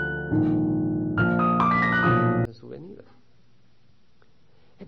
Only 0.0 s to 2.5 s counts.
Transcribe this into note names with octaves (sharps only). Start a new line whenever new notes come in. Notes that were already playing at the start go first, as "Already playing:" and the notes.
Already playing: D2 D3 F3 F#6
A#1 G#2 D#3
A#1 A#2 F3 F6
D#6
D6
B6
A#6
F#6
B1 A#2 F3 D#6